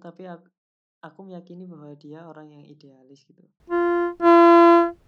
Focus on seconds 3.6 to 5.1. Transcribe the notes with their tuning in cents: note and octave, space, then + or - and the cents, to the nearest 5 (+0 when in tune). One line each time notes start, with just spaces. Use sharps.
F4 -15
F4 -45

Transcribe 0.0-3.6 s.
tapi aku, aku meyakini bahwa dia orang yang idealis gitu.